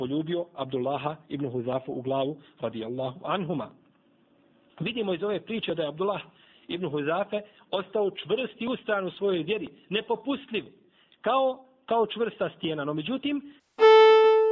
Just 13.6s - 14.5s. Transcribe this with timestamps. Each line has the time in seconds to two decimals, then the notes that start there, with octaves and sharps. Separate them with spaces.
13.79 A4